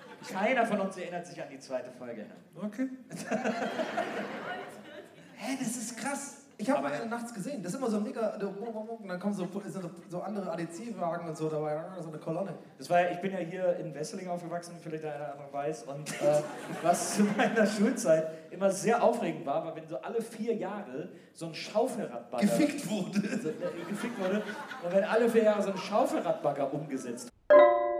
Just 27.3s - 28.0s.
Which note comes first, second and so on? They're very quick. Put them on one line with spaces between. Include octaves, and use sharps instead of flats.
D5 F#4 F4 F5